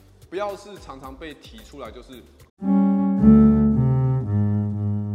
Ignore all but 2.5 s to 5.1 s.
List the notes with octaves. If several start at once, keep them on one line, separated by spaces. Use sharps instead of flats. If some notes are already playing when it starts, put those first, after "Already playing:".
G3 C#4
D2 A3
C3
G#2
G#2